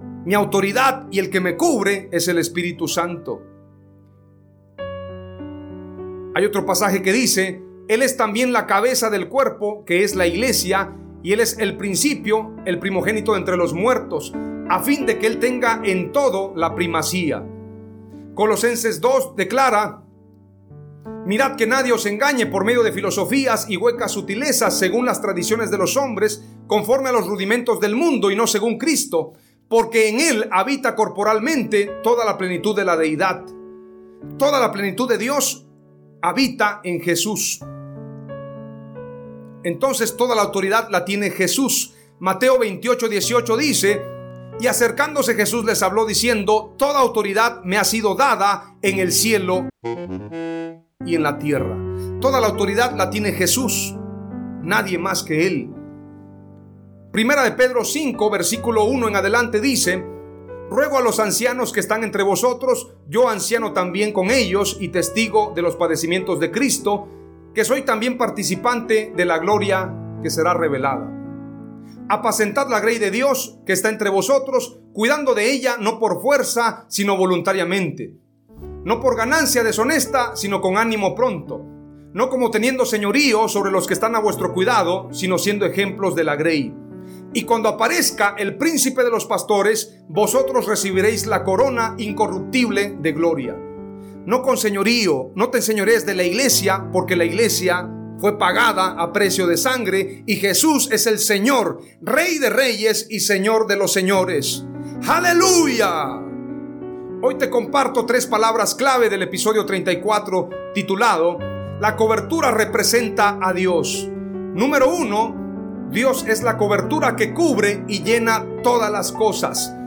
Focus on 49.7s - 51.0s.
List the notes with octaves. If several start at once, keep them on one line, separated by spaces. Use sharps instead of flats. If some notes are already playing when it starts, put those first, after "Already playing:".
A#2
F3
F#2
G#2
E3